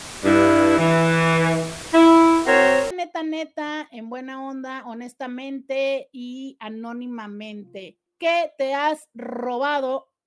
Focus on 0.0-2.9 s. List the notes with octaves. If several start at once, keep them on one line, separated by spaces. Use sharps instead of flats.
G2 E4
E3
E4
C4 F#4 A#4 C5 C#5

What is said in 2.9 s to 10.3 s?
neta, neta, en buena onda, honestamente y anónimamente. ¿Qué te has robado